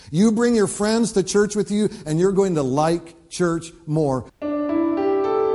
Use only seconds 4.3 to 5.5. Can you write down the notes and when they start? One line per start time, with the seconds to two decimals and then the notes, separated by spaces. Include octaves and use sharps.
4.42 D4
4.69 E4
4.97 G4
5.24 A4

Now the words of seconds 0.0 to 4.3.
You bring your friends to church with you and you're going to like church more